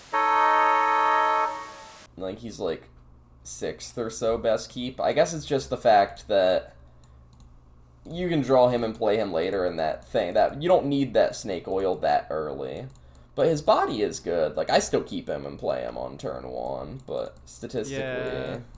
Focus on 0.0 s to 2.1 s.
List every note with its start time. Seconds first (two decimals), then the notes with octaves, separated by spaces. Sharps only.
0.13 D#4 A4 C#5 D#5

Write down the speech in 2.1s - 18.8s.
Like he's like sixth or so best keep. I guess it's just the fact that you can draw him and play him later in that thing. That you don't need that snake oil that early. But his body is good. Like I still keep him and play him on turn one, but statistically Yeah.